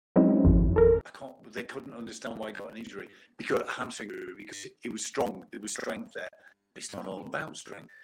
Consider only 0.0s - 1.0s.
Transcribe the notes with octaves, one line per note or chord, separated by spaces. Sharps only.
F#3 G#3 C4 C#4 D#4 E4
G#1 F2 C3
A4 A#4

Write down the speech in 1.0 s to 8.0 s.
I can't. They couldn't understand why he got an injury because hamstring injury because it was strong. There was strength there. It's not all about strength.